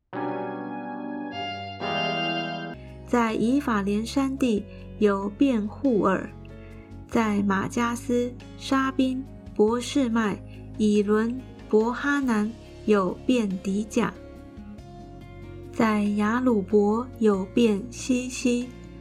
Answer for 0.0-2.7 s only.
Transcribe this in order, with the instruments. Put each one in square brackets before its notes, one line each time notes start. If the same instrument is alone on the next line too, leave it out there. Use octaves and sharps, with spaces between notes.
[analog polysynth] B2 D4 G#5 [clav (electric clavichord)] F#3 G3 C#4
[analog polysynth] G2 [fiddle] F5
[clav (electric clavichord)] E2 G3 G#3 [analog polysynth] E4 G6 [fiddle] F5